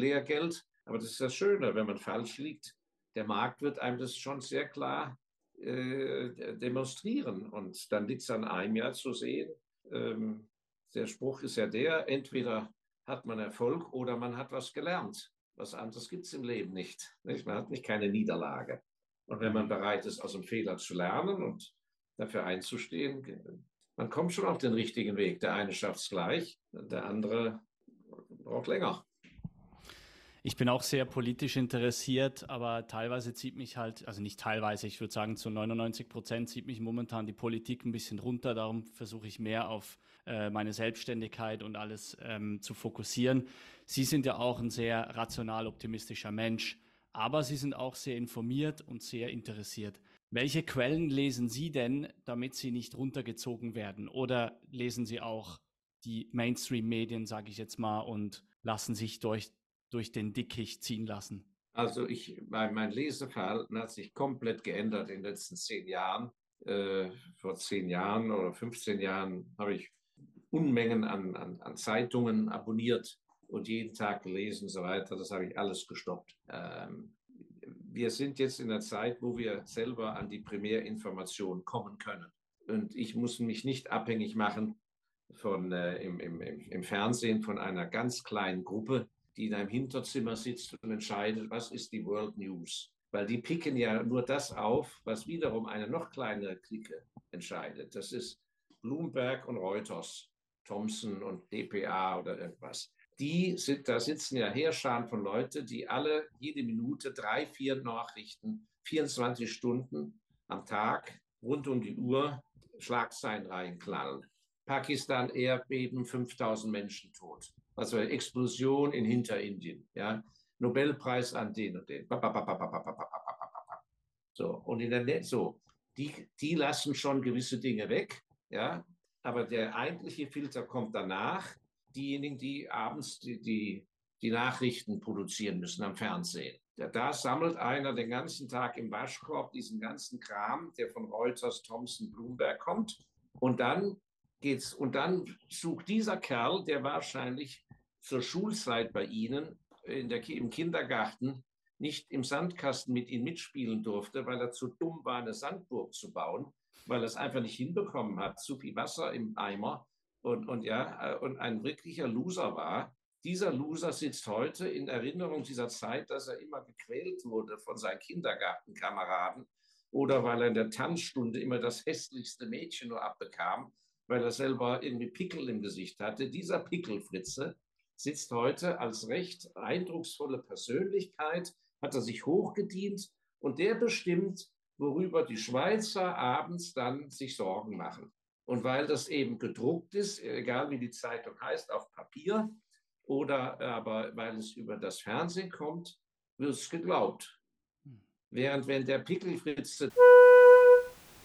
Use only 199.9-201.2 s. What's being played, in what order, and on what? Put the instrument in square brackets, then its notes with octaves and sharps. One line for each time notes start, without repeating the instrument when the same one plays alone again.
[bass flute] B4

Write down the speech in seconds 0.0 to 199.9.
Lehrgeld. Aber das ist das Schöne, wenn man falsch liegt. Der Markt wird einem das schon sehr klar äh, demonstrieren. Und dann liegt es an einem Jahr zu sehen. Ähm, der Spruch ist ja der, entweder hat man Erfolg oder man hat was gelernt. Was anderes gibt es im Leben nicht, nicht. Man hat nicht keine Niederlage. Und wenn man bereit ist, aus dem Fehler zu lernen und dafür einzustehen, man kommt schon auf den richtigen Weg. Der eine schafft es gleich, der andere braucht länger. Ich bin auch sehr politisch interessiert, aber teilweise zieht mich halt, also nicht teilweise, ich würde sagen zu 99 Prozent zieht mich momentan die Politik ein bisschen runter. Darum versuche ich mehr auf äh, meine Selbstständigkeit und alles ähm, zu fokussieren. Sie sind ja auch ein sehr rational optimistischer Mensch, aber Sie sind auch sehr informiert und sehr interessiert. Welche Quellen lesen Sie denn, damit Sie nicht runtergezogen werden? Oder lesen Sie auch die Mainstream-Medien, sage ich jetzt mal, und lassen sich durch durch den Dickicht ziehen lassen? Also ich, mein Leseverhalten hat sich komplett geändert in den letzten zehn Jahren. Äh, vor zehn Jahren oder 15 Jahren habe ich Unmengen an, an, an, Zeitungen abonniert und jeden Tag gelesen und so weiter. Das habe ich alles gestoppt. Ähm, wir sind jetzt in der Zeit, wo wir selber an die Primärinformation kommen können. Und ich muss mich nicht abhängig machen von, äh, im, im, im Fernsehen von einer ganz kleinen Gruppe, die in einem Hinterzimmer sitzt und entscheidet, was ist die World News. Weil die picken ja nur das auf, was wiederum eine noch kleinere Clique entscheidet. Das ist Bloomberg und Reuters, Thomson und DPA oder irgendwas. Die sind, da sitzen ja Heerscharen von Leuten, die alle jede Minute drei, vier Nachrichten, 24 Stunden am Tag, rund um die Uhr Schlagzeilen reinknallen. Pakistan Erdbeben, 5000 Menschen tot. Also Explosion in Hinterindien. Ja? Nobelpreis an den und den. So, und in der Net so, die, die lassen schon gewisse Dinge weg, ja, aber der eigentliche Filter kommt danach. Diejenigen, die abends die, die, die Nachrichten produzieren müssen am Fernsehen. Da, da sammelt einer den ganzen Tag im Waschkorb diesen ganzen Kram, der von Reuters, Thomson, Bloomberg kommt. Und dann geht's. Und dann sucht dieser Kerl, der wahrscheinlich zur Schulzeit bei Ihnen in der, im Kindergarten nicht im Sandkasten mit Ihnen mitspielen durfte, weil er zu dumm war, eine Sandburg zu bauen, weil er es einfach nicht hinbekommen hat, zu viel Wasser im Eimer und, und ja, und ein wirklicher Loser war. Dieser Loser sitzt heute in Erinnerung dieser Zeit, dass er immer gequält wurde von seinen Kindergartenkameraden oder weil er in der Tanzstunde immer das hässlichste Mädchen nur abbekam weil er selber irgendwie Pickel im Gesicht hatte. Dieser Pickelfritze sitzt heute als recht eindrucksvolle Persönlichkeit, hat er sich hochgedient und der bestimmt, worüber die Schweizer abends dann sich Sorgen machen. Und weil das eben gedruckt ist, egal wie die Zeitung heißt, auf Papier, oder aber weil es über das Fernsehen kommt, wird es geglaubt. Während wenn der Pickelfritze,